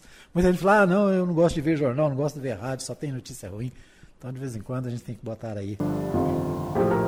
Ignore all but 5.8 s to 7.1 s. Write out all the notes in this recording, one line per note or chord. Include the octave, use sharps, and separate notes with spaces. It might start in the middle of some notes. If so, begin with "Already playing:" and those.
Already playing: G1 G2 D3 F3 D4
G1 F2 C3 D#3 F4
A#1 A2 F3 G4
A#4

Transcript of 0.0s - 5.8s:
Muita gente fala, ah, não, eu não gosto de ver jornal, não gosto de ver rádio, só tem notícia ruim. Então, de vez em quando, a gente tem que botar aí